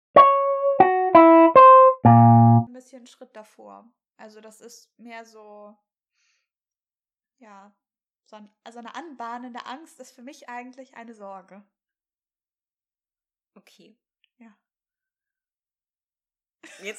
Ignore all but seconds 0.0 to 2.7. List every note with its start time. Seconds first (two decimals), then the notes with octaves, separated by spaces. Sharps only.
0.16 C#5
0.80 F#4
1.15 E4
1.56 C5
2.05 A#2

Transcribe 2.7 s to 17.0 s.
ein bisschen einen Schritt davor. Also das ist mehr so, ja, so ein, also eine anbahnende Angst ist für mich eigentlich eine Sorge. Okay. Ja. Jetzt